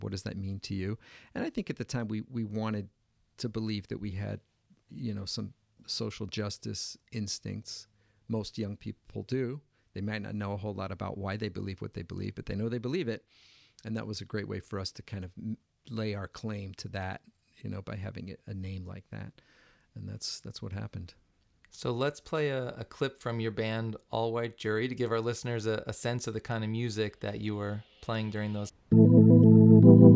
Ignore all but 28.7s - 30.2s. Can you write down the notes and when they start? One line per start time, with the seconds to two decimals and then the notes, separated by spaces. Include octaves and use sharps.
28.92 A2 E3 A3
29.05 B3
29.17 A3
29.30 B3
29.43 A3
29.83 G3 B3